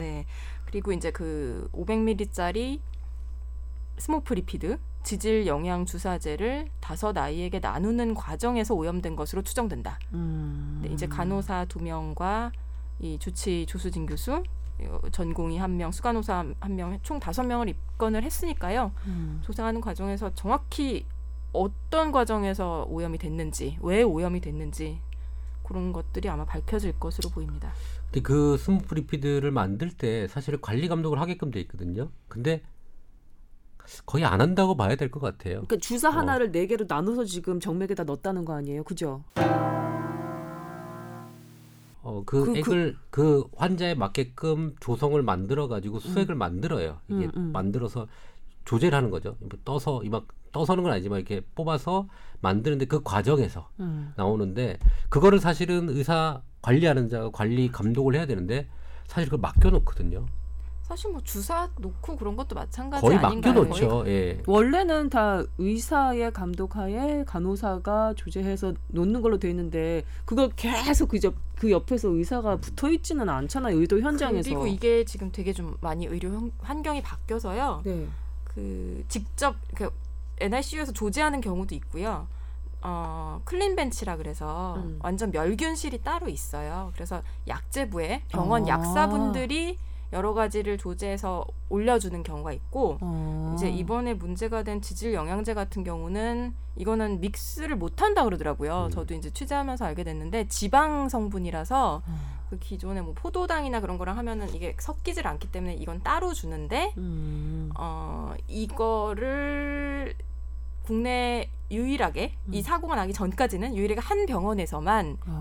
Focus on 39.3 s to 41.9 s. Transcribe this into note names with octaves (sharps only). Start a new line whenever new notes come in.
A#1 A#2 D#3 C4 E4 G4 C5